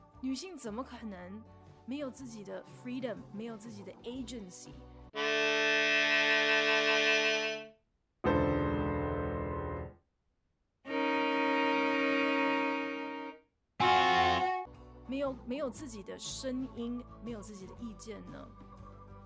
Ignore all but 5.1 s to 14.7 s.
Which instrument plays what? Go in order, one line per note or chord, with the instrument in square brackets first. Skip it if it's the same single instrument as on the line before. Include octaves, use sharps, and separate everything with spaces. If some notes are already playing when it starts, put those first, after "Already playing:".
[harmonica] D3 A3
[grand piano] E1 C#2 D3 A4 C5
[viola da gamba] C#4 D#4 A#4
[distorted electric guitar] C4 F4 [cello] F#4 [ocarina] F#5 [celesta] G#5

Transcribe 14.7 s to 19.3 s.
没有没有自己的声音，没有自己的意见呢？